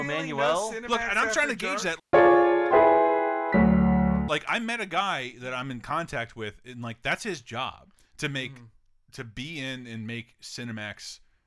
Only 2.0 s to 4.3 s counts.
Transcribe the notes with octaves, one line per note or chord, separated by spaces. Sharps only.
F4 G#4 A4 C#5 D5
E4 G#4 B4 E5 G5 C6
D2 F#3 B6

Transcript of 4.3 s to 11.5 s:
Like, I met a guy that I'm in contact with, and like that's his job to make Mm-hmm. to be in and make Cinemax.